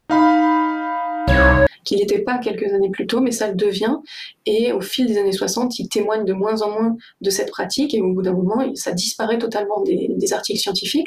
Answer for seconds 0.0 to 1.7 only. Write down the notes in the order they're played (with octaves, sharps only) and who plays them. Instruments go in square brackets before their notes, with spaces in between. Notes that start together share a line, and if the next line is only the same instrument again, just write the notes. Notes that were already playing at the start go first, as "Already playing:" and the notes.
[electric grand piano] D#4 F5 B5
[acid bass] C2 [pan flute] C#5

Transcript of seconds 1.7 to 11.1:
qu'il n'était pas quelques années plus tôt, mais ça le devient. Et au fil des années 60, il témoigne de moins en moins de cette pratique et au bout d'un moment, ça disparaît totalement des, articles scientifiques.